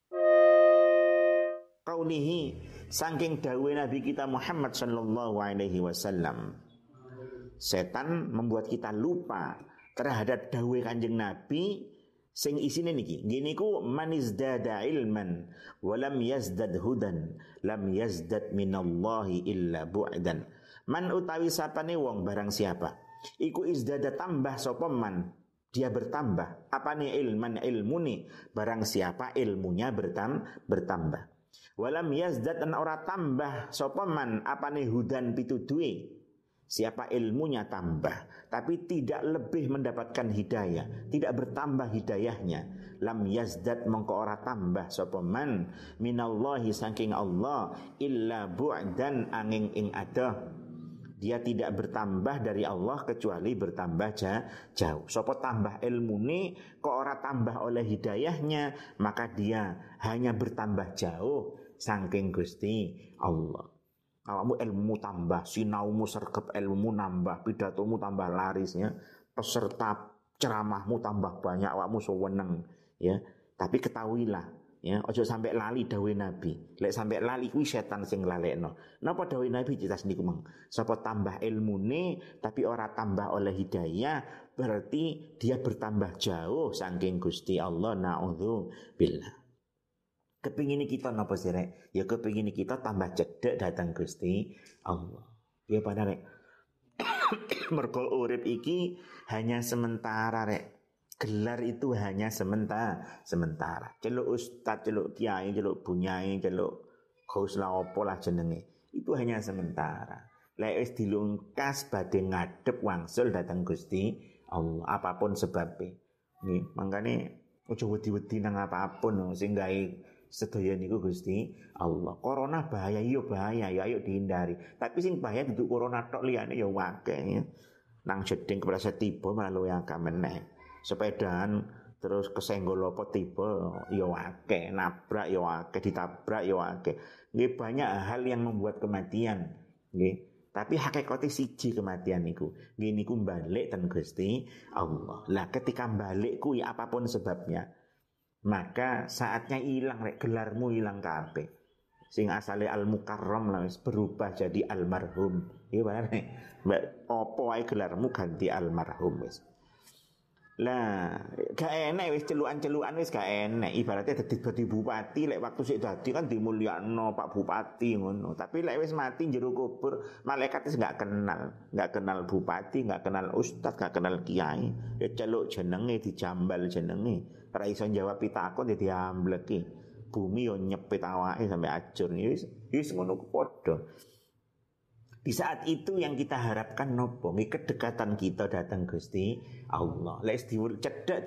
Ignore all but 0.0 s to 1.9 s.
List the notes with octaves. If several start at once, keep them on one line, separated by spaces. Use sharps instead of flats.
F4 C5 D#5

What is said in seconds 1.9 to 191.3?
qaulihi saking dawuh Nabi kita Muhammad sallallahu alaihi wasallam. Setan membuat kita lupa terhadap dawuh Kanjeng Nabi Sing isine niki, gini ku man izdada ilman wa lam yazdad hudan lam yazdad minallahi illa bu'dan. Man utawi sapane wong barang siapa iku izdada tambah sapa man dia bertambah. Apa nih ilman ilmu nih? Barang siapa ilmunya bertam bertambah. Walam yazdad an ora tambah. Sapa man? Apa nih hudan pitudue Siapa ilmunya tambah. Tapi tidak lebih mendapatkan hidayah. Tidak bertambah hidayahnya. Lam yazdad mongko ora tambah. Sopaman Minallahi saking Allah. Illa bu'dan angin ing ada dia tidak bertambah dari Allah kecuali bertambah jauh. Sopo tambah ilmu ini kok ora tambah oleh hidayahnya, maka dia hanya bertambah jauh saking Gusti Allah. Awakmu ilmu tambah, sinaumu sergap ilmu nambah, pidatomu tambah larisnya, peserta ceramahmu tambah banyak, awakmu seweneng, ya. Tapi ketahuilah, ya, ojo sampai lali dawe Nabi. Lek sampai lali kuwi setan sing lalekno. Napa dawe Nabi jelas niku mang. Sapa tambah ilmune tapi ora tambah oleh hidayah, berarti dia bertambah jauh saking Gusti Allah. Nauzu billah. Kepingin kita napa sih rek? Ya kepingin kita tambah cedek datang Gusti Allah. Ya pada rek. Mergo urip iki hanya sementara rek. Gelar itu hanya sementara, sementara. Celuk ustaz, celuk kiai, celuk bunyai, celuk khaus lah opo lah jenenge. Itu hanya sementara. Lek dilungkas badhe ngadep wangsul datang Gusti Allah apa pun sebabnya. Nih, makanya ojo wedi-wedi nang apa pun sing gawe sedaya niku Gusti Allah. Corona bahaya iya bahaya ya ayo dihindari. Tapi sing bahaya itu corona tok liyane ya ya. Nang jeding keprasa tiba malah luwih akeh meneh. Sepedaan terus kesenggol apa tiba ya wakeh, nabrak ya wakeh, ditabrak ya wakeh. Nggih banyak hal yang membuat kematian. Nggih. Tapi hakikatnya siji kematian niku. Nggih niku balik ten Gusti Allah. Lah ketika balik kuwi apa pun sebabnya, maka saatnya hilang rek gelarmu hilang kabeh sing asale al mukarram lah berubah jadi almarhum iya benar nih opo ae gelarmu ganti almarhum wis lah, gak enak wis celuan-celuan wis gak enak. Ibaratnya dadi dadi bupati lek waktu sik dadi kan dimulyakno Pak Bupati ngono. Tapi lek wis mati jero kubur, malaikat wis gak kenal, gak kenal bupati, gak kenal ustaz, gak kenal kiai. Ya celuk jenenge dijambal jenenge. Ora iso jawab pitakon ya diambleki. Bumi yo nyepit awake sampai acur. Wis wis ngono padha. Di saat itu yang kita harapkan nopo, kedekatan kita datang Gusti Allah. Les cedak